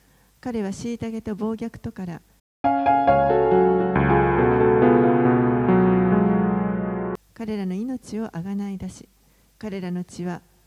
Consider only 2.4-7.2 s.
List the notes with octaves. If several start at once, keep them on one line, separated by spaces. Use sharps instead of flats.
C#4 F5 G#5
F5 G#5
C#2 C#5 F5
F#4 A4
F#3 F#4
F#4
C#2
F4 G#4
B2 F#4 A4
F#4 A4
B3 F4 G#4
F4
B2
F#3
G#3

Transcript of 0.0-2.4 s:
彼は虐げと暴虐とから